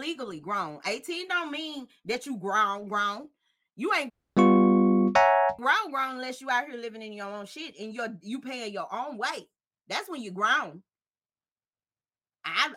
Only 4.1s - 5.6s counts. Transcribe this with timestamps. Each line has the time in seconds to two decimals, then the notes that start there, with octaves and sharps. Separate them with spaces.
4.37 G3 B3 F4 C#6
5.15 C#5 E5 F#5 G#5 A#5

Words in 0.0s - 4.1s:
legally grown. 18 don't mean that you grown, grown. You ain't